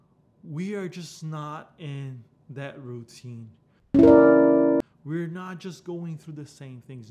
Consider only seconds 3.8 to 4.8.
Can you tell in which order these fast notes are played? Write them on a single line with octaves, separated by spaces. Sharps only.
C#4 E4 A#4 D5